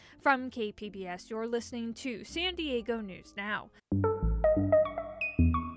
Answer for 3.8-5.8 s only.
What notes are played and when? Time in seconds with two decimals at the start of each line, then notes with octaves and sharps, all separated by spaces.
3.92 G2
4.04 A4
4.23 A1
4.44 D#5
4.57 G2
4.72 D#5
4.85 C#6
4.98 E5
5.21 D#7
5.39 E2
5.54 C#6